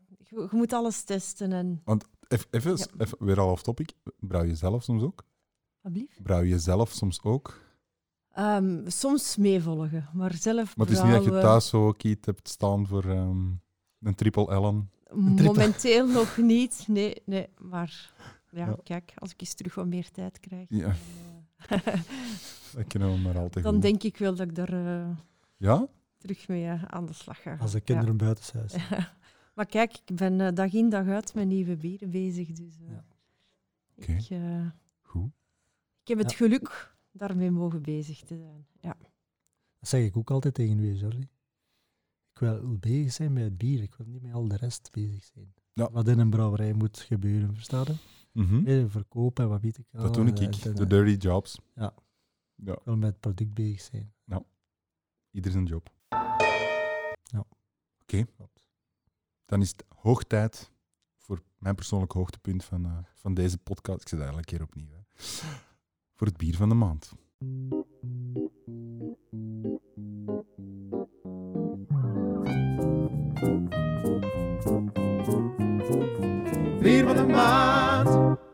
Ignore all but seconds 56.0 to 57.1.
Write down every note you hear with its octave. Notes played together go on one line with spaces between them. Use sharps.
A5 E6
A4 A#4 D#5